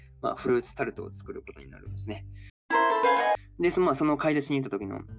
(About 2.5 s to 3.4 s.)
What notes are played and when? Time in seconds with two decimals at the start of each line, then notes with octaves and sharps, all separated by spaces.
2.70 E4 A#4 C5
2.90 A4 B5
3.03 B4 C5 F5 G#5
3.16 D#5 F#5 G#5